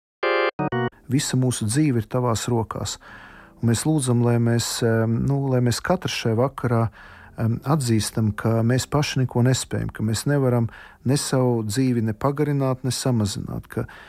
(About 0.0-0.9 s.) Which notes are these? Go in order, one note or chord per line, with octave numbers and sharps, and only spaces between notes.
F4 G4 G#4 C5 D5
D3 F#3 D#4
B2 A#3 F#4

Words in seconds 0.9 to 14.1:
visa mūsu dzīve ir Tavās rokās. Un mēs lūdzam, lai mēs, nu, lai mēs katrs šajā vakarā atzīstam, ka mēs paši neko nespējam, ka mēs nevaram ne savu dzīvi ne pagarināt, ne samazināt, ka